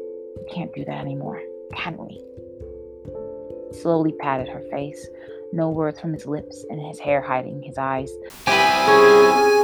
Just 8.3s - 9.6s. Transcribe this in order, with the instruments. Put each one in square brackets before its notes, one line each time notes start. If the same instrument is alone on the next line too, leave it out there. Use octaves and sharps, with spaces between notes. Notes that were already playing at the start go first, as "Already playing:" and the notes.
[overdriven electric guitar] C4 E4 [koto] G4 B4 [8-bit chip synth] G#5
[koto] C#4 [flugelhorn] G#4
[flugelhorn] G#4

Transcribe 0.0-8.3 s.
We can't do that anymore, can we? Slowly patted her face, no words from his lips and his hair hiding his eyes.